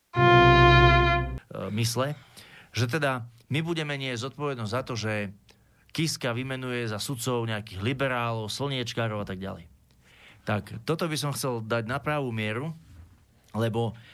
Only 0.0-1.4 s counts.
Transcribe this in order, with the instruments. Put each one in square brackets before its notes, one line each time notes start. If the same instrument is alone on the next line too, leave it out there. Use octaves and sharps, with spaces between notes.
[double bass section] B1 C3 [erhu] F4